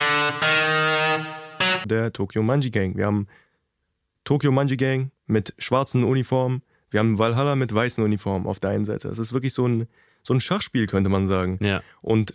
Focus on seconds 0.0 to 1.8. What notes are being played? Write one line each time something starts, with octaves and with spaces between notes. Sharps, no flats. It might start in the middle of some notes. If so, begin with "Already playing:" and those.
Already playing: D3
D#3
F#3